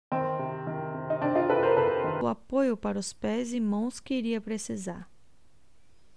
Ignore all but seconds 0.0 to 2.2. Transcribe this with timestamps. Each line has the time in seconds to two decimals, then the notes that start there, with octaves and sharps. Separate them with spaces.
0.12 D#3 C4
0.39 C3
0.67 D#3
0.94 C3
1.10 D#4
1.21 C3 C4 D4
1.35 D#4 F4
1.49 C3 A4 B4
1.63 A#4 C5
1.76 C3 A4 B4
2.04 D#3